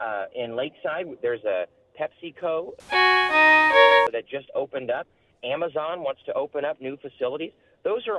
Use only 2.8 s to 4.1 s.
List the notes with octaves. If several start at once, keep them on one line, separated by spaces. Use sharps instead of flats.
F#4 G#5
D#4 D#5
A#4 C#5